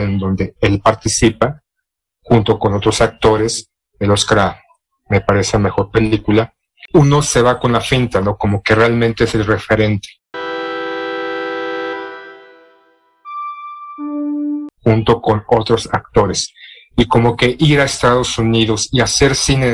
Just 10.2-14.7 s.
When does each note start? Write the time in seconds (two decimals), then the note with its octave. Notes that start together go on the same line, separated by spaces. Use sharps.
10.34 E4 G4 B4
13.25 D6
13.98 D4